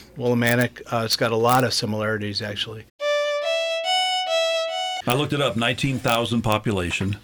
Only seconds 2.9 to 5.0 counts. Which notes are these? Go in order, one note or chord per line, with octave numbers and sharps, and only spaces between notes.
D5
E5
F#5
E5
F#5